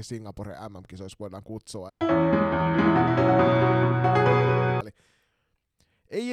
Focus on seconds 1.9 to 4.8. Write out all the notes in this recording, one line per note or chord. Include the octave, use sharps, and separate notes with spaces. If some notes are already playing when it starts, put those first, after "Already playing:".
E4
E2 C#4
E3 G#3
E2
E3 G#3
E4
B2 F#4
E4
F#3 C#4
F#4
B2
F#3
B2
F#3 F#4
G#4
B2 B4
F#3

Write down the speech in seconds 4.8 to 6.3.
Eli ei